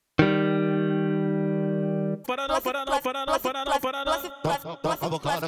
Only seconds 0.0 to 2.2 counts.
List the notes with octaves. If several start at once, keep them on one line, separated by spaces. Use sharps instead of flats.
D#3 G3